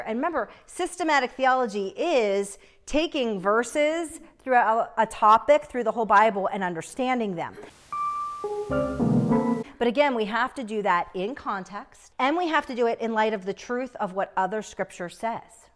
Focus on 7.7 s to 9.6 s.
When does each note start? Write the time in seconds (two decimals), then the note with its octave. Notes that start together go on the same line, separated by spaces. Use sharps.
7.92 D6
8.44 G#4
8.69 C#2 C4 D5 F6
9.00 B2 D3 E3 G#3 A#3 B3
9.29 A#3 C4 A4 B5